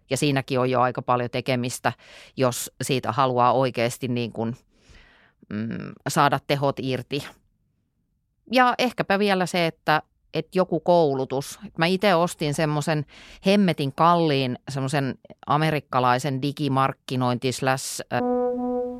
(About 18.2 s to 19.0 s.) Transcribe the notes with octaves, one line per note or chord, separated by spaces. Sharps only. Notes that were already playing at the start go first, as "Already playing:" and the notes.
Already playing: B3
B3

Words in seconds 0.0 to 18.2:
Ja siinäkin on jo aika paljon tekemistä, jos siitä haluaa oikeasti niin kuin, mm, saada tehot irti. Ja ehkäpä vielä se, että, että joku koulutus. Mä itse ostin semmoisen hemmetin kalliin semmoisen amerikkalaisen digimarkkinointi slash